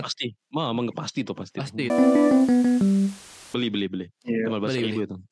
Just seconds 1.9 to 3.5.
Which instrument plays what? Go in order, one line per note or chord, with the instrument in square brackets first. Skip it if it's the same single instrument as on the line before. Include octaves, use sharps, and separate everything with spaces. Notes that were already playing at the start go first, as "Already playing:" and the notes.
Already playing: [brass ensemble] B3 E4 B4 D5
[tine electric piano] C4
D4
C4
B3
B3
G3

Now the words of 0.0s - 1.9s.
Pasti. Ma, emang pasti tuh pasti. Pasti.